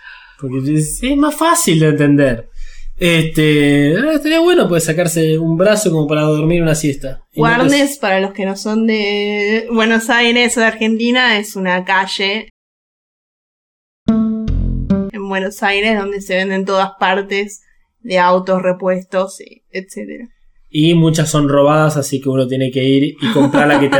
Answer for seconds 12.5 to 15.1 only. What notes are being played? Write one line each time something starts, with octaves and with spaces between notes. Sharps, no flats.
A3
F1
G3